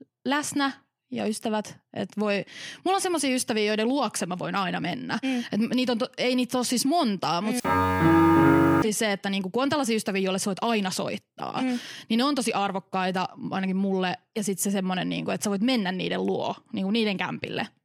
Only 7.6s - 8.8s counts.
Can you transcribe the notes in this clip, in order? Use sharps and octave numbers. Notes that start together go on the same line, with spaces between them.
F#2
E3
C#3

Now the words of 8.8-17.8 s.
siis se, että niinku, kun on tällaisia ystäviä, joille sä voit aina soittaa, mm. niin ne on tosi arvokkaita ainakin mulle. Ja sitten se semmoinen, niinku, että sä voit mennä niiden luo, niinku niiden kämpille.